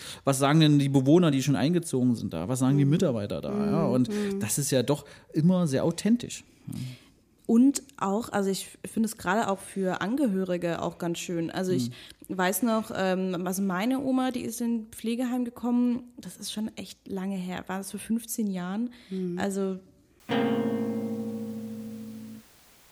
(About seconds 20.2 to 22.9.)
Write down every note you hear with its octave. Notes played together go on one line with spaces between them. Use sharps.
A2 C#3 A#3 C4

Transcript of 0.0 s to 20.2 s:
was sagen denn die Bewohner, die schon eingezogen sind da? Was sagen die Mitarbeiter da? Ja, und das ist ja doch immer sehr authentisch. Und auch, also ich finde es gerade auch für Angehörige auch ganz schön. Also ich weiß noch, ähm, also meine Oma, die ist in Pflegeheim gekommen, das ist schon echt lange her, war das vor 15 Jahren? Also,